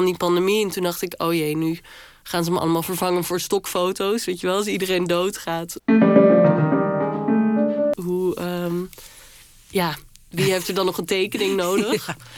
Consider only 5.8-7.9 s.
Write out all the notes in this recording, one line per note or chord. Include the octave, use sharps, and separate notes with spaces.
A3
G3
G3
F3
D#3
D#3
G3
G#3
G#3
A3
D4
D4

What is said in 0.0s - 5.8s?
die pandemie en toen dacht ik, oh jee, nu gaan ze me allemaal vervangen voor stokfoto's. Weet je wel, als iedereen doodgaat.